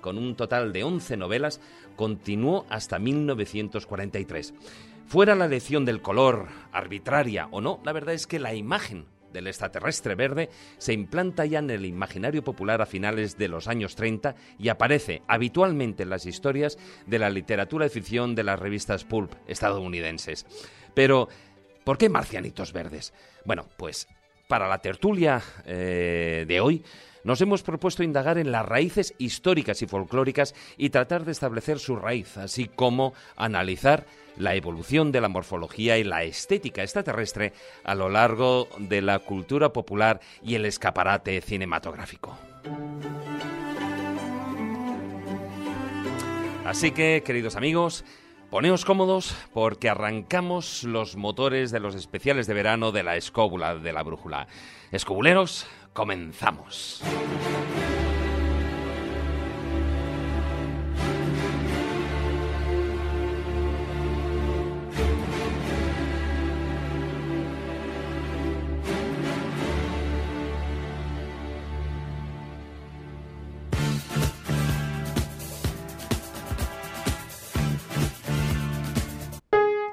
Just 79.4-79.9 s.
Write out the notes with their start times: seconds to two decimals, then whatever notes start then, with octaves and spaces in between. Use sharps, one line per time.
79.53 G#4